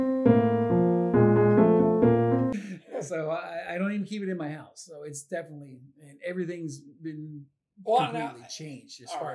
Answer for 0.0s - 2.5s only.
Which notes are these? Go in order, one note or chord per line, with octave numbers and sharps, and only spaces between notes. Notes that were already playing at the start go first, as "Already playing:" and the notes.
Already playing: C4
A2 A#3
F3
A#2 G#3
G#3
F3 A3
A3
A#2 A#3
C4